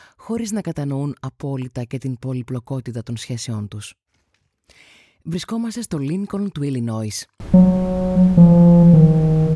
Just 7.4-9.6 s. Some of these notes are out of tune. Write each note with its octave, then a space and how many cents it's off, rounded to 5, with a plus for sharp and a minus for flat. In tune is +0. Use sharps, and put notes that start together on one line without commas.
F#3 -10
F3 -25
D#3 +20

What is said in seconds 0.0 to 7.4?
χωρίς να κατανοούν απόλυτα και την πολυπλοκότητα των σχέσεών τους. Βρισκόμαστε στο Λίνκον του Illinois,